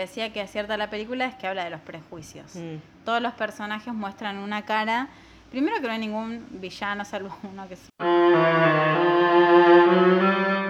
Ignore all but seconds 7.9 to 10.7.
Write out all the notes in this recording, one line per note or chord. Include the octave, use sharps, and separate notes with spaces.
F3
E3
D#3
F3
F#3
G3